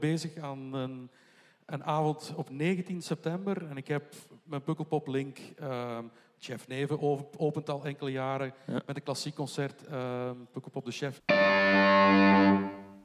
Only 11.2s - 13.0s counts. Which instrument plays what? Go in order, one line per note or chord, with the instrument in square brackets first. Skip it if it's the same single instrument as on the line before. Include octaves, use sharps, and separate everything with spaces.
[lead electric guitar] G2 D5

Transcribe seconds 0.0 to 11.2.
bezig aan een, een avond op 19 september. En ik heb mijn Pukkelpop Link... eh, Chef Neven op- opent al enkele jaren Ja. met een klassiek concert. eh Pukkelpop de Chef